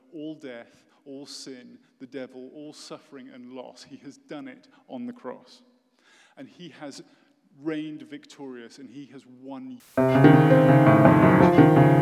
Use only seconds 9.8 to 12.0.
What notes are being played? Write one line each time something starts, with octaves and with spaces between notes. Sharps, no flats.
C3
C#3
D#3
C#3
C4
C#3
A2
F2
F#2
F3
D#3
C#3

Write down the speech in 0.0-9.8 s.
all death, all sin, the devil, all suffering and loss. He has done it on the cross. And he has reigned victorious, and he has won